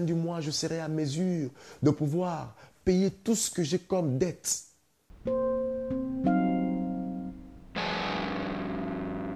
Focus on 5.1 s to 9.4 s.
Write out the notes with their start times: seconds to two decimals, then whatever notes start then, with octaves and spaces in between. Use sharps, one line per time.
5.26 A#3 C5
5.91 C4
6.24 F#3 G3 C4 D#4 F5
7.76 G2 F3 G#4 D5 G#5 A5